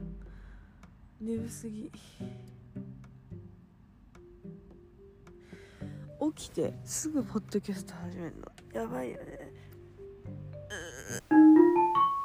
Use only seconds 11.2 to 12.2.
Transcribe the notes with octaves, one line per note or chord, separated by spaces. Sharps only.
D#4
F4
A5
C#6